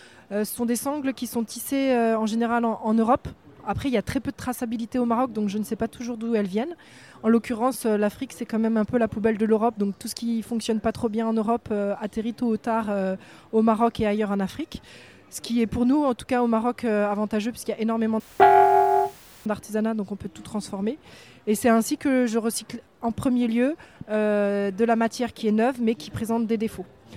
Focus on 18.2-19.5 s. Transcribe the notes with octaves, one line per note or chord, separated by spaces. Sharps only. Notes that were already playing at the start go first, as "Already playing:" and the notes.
G4 F5 F#5 G#5